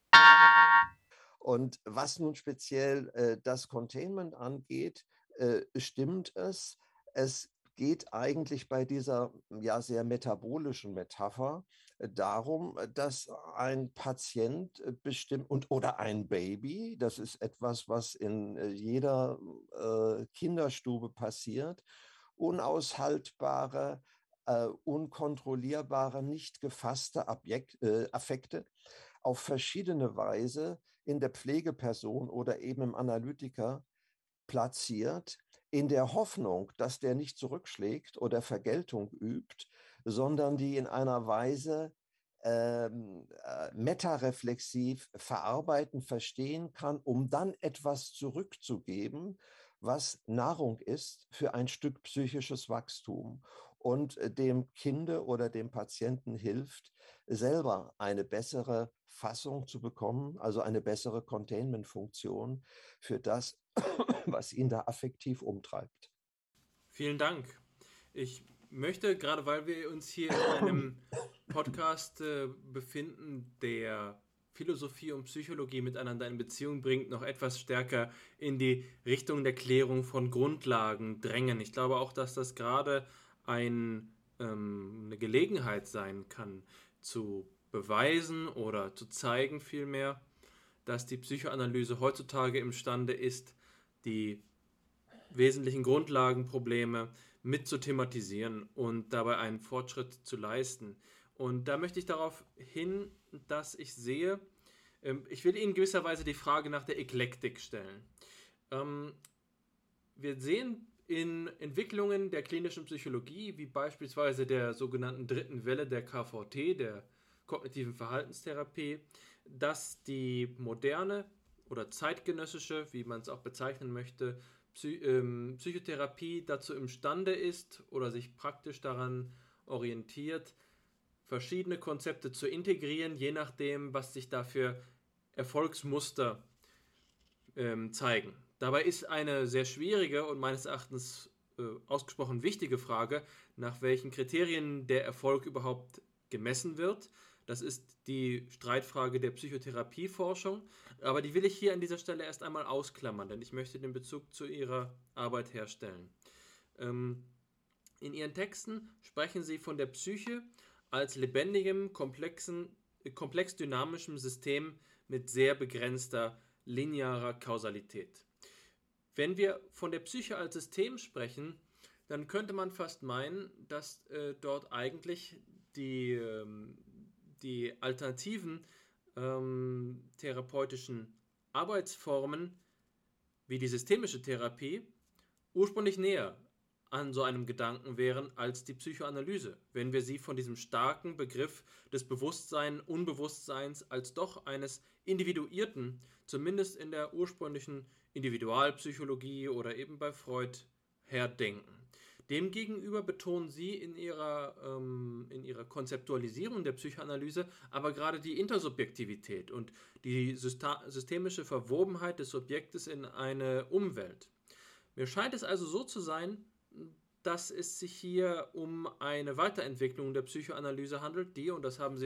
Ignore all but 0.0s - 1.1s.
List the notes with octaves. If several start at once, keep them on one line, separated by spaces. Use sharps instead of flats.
A#5 C#6 F6 G6 A6 A#6